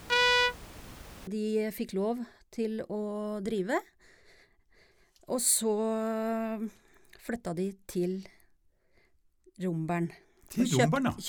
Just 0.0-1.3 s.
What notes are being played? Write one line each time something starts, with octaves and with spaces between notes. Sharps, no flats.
B4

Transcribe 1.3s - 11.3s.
de fikk lov til å drive. Og så flytta de til Rombern. Til Rombern, ja.